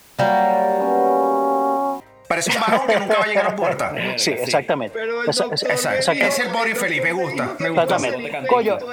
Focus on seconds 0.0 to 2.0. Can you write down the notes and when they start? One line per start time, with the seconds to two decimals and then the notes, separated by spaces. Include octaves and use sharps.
0.19 F#3 G3 A#3 F#4 C#5
0.80 B3 C#4 G#5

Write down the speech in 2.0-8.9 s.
Parece un varón que nunca va a llegar a la pubertad. Sí, exactamente. Pero el Esa- doctor esa- me exacto. dijo- Es el body feliz, me gusta, me gusta. Exactamente. Coño. todo